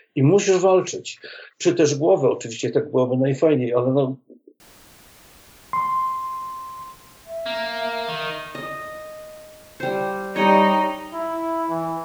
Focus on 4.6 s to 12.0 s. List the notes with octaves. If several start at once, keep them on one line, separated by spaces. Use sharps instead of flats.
C6
E5
A#3
D#3
D#5
G3 C5
G3 D#4 C#5 D#5 G5
E4
E3